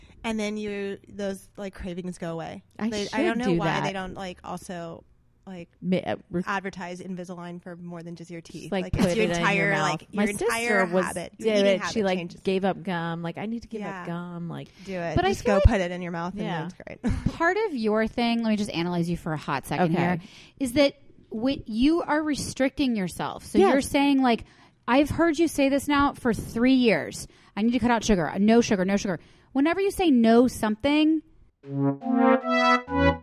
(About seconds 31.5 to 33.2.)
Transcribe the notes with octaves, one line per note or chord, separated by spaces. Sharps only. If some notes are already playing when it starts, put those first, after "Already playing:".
C#3
A#3 C4
B3 E5
E2 C#4 B4